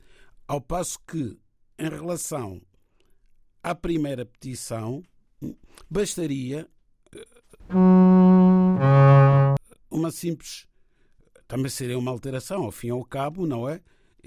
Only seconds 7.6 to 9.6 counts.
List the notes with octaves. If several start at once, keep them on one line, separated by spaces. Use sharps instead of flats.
F#3
C#3